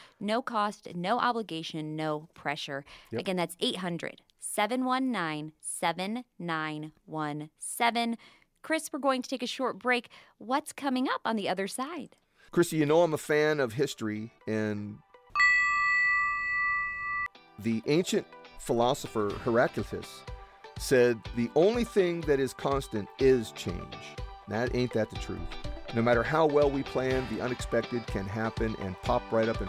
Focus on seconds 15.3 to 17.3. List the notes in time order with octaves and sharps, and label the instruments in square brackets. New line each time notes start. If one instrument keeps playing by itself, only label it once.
[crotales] D6 B6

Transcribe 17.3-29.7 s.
the ancient philosopher Heraclitus said the only thing that is constant is change. That ain't that the truth. No matter how well we plan, the unexpected can happen and pop right up in